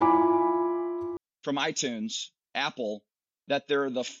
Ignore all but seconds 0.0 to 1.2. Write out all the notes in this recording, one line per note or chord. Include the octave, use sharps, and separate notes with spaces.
E4 F4 G#5 B5 D6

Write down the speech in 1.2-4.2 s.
from iTunes, Apple, that they're the